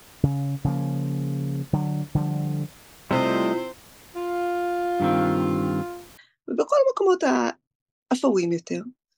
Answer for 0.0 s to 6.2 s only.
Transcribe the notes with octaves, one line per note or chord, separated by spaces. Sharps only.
C#3
C#3 F3 A#3
D3 F#3
D3 F3 G3
C3 G3 A3 C4 E4 F4 C5 D#5
F4
G2 D#3 C4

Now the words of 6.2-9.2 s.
ובכל המקומות האפורים יותר,